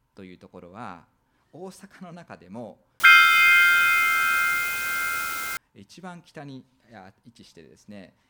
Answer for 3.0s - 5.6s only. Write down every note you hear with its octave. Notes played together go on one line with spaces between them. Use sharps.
E6 F6 G6 C7 D#7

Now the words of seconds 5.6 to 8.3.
一番北に位置してですね